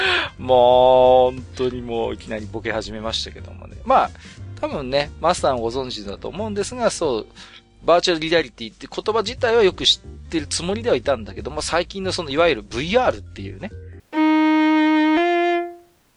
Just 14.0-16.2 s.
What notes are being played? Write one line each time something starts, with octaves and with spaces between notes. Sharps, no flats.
D#4
F4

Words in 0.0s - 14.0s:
もう、本当にもういきなりボケ始めましたけどもね。まあ、多分ね、マスターもご存知だと思うんですが、そう、バーチャルリアリティって言葉自体はよく知ってるつもりではいたんだけども、最近のそのいわゆる VR っていうね、